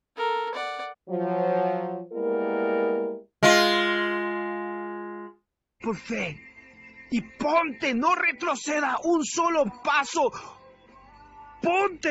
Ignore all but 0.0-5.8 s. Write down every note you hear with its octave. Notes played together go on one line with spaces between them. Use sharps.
A4 A#4
D5 F#5
F3 F#3
G3 G#3 A#3 B3 E4 A#4
G#3 F4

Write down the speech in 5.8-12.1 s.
por fe y ponte, no retroceda un solo paso, ponte